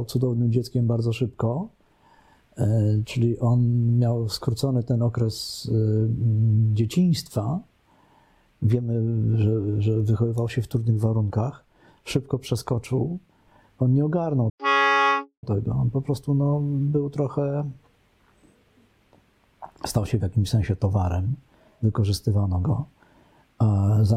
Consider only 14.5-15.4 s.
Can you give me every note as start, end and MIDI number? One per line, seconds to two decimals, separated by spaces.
14.62 15.17 61
14.62 15.17 68